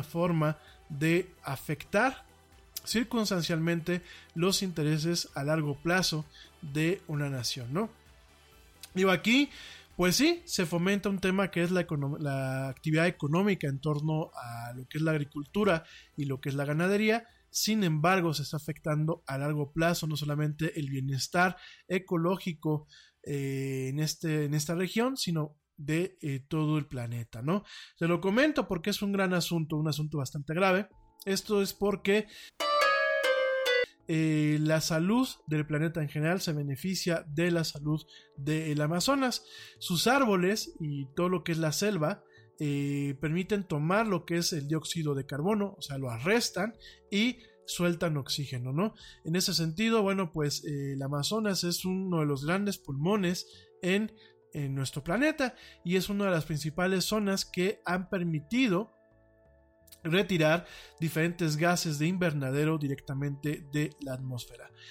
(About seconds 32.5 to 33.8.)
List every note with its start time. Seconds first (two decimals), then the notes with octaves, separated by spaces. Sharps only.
32.60 D5 E5
32.81 C#5 D#5
33.24 C5 D5
33.66 B4 C#5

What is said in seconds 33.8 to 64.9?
eh, la salud del planeta en general se beneficia de la salud del Amazonas. Sus árboles y todo lo que es la selva eh, permiten tomar lo que es el dióxido de carbono, o sea, lo arrestan y sueltan oxígeno, ¿no? En ese sentido, bueno, pues eh, el Amazonas es uno de los grandes pulmones en, en nuestro planeta y es una de las principales zonas que han permitido retirar diferentes gases de invernadero directamente de la atmósfera.